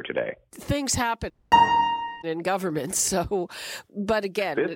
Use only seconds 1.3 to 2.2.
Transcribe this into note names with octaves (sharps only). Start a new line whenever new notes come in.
A#5